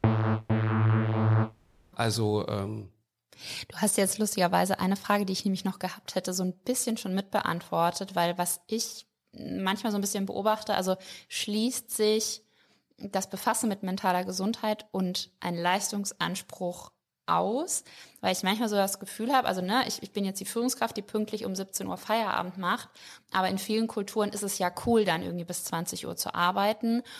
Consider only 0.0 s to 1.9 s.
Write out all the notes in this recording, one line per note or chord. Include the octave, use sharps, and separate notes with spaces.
A2
A2